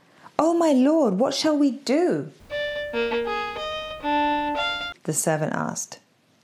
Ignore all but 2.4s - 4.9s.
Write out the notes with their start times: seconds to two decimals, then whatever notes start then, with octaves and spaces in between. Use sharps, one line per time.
2.50 D5
2.93 A#3
3.26 G#4
3.57 D#5
4.02 D4
4.56 F5